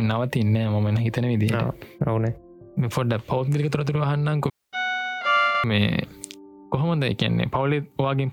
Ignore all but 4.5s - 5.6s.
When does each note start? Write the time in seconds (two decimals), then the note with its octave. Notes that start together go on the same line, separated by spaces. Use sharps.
4.74 F#5
5.23 D5 F5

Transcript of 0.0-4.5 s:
නවතින්න මන හිතන විදිහ අවුනේ පොඩ්ඩ පෞද්ගලික තොරතුර හන්නංකු